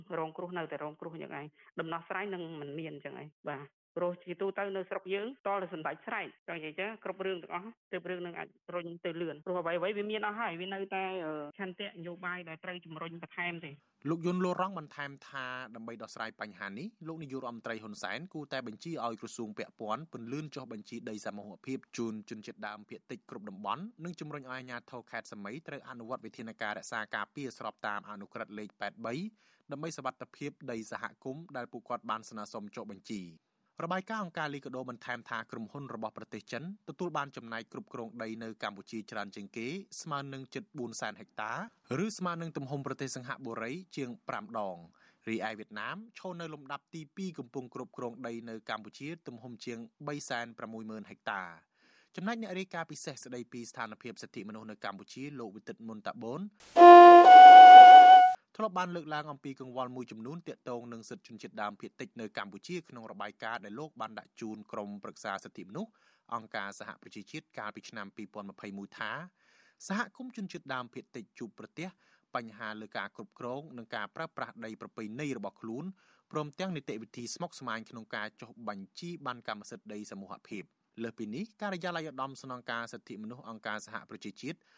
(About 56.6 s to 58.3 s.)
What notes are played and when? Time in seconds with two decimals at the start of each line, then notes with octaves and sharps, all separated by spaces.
56.79 F4
57.28 F#5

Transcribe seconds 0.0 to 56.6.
រងគ្រោះនៅតែរងគ្រោះយ៉ាងឯងដំណោះស្រាយនឹងមិនមានអញ្ចឹងឯងបាទ ព្រោះជាទូទៅនៅស្រុកយើងតតែសម្ដេចស្រែកចង់និយាយចឹងគ្រប់រឿងទាំងអស់ទើបរឿងនឹងអាចរុញទៅលឿនព្រោះអ្វីៗវាមានអស់ហើយវានៅតែឆន្ទៈនយោបាយដែលត្រូវជំរុញបន្ថែមទេលោកយុនលូរ៉ង់បន្ថែមថាដើម្បីដោះស្រាយបញ្ហានេះលោកនាយករដ្ឋមន្ត្រីហ៊ុនសែនគូតែបញ្ជាឲ្យក្រសួងពាក់ព័ន្ធពន្លឿនចុះបញ្ជីដីសមូហភាពជូនជនជាតិដើមភាគតិចគ្រប់តំបន់និងជំរុញឲ្យអាជ្ញាធរខេត្តសមីត្រូវអនុវត្តវិធានការរក្សាការពារស្របតាមអនុក្រឹត្យលេខ 83ដើម្បីសវត្ថិភាពដីសហគមន៍ដែលពួកគាត់បានស្នើសុំចុះបញ្ជី របាយការណ៍អង្គការលីកាដូបន្ថែមថាក្រុមហ៊ុនរបស់ប្រទេសចិនទទួលបានចំណាយគ្រប់គ្រងដីនៅកម្ពុជាច្រើនជាងគេ ស្មើនឹងជិត4សែនហិកតា ឬស្មើនឹងទំហំប្រទេសសិង្ហបុរីជាង5ដង រីឯវៀតណាមឈរនៅលំដាប់ទី2កំពុងគ្រប់គ្រងដីនៅកម្ពុជាទំហំជាង 360,000ហិកតា ចំណែកអ្នករាយការណ៍ពិសេសស្ដីពីស្ថានភាពសិទ្ធិមនុស្សនៅកម្ពុជាលោកវិទិតមុនតាបូន